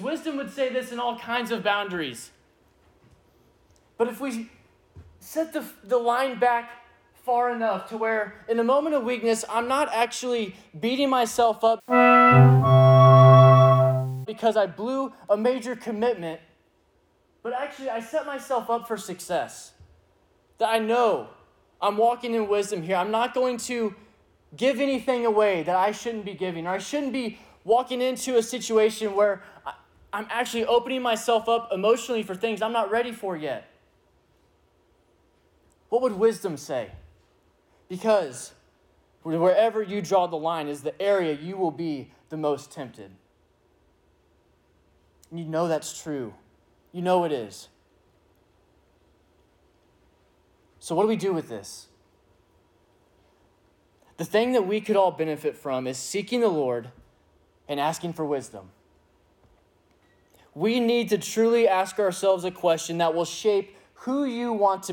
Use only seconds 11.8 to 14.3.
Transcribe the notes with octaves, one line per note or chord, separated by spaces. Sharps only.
B3 E5
C3
C3 E5 C#6